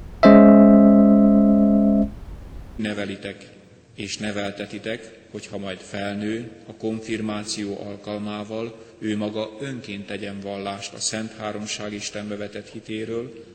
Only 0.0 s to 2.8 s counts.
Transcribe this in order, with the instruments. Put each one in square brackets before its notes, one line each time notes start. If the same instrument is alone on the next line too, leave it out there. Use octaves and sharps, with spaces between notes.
[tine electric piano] G#3 C#4 C5 D#5 E5